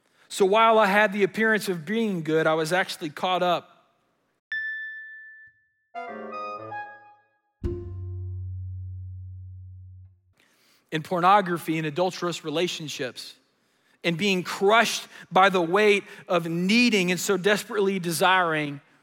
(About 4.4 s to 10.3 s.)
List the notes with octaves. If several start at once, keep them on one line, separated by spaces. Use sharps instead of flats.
A6
B3 F5
G#2 F#3 A3 G4
G#2 D#6
A2
G#5
F#2 F4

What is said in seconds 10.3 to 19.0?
in pornography and adulterous relationships and being crushed by the weight of needing and so desperately desiring